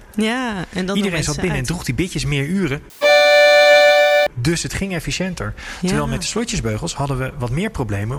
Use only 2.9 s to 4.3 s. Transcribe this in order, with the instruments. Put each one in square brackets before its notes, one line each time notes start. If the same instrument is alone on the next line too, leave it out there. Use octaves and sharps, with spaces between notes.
[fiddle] D5 F#5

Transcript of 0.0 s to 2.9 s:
Ja, en dan Iedereen zat binnen uit. en droeg die bitjes meer uren.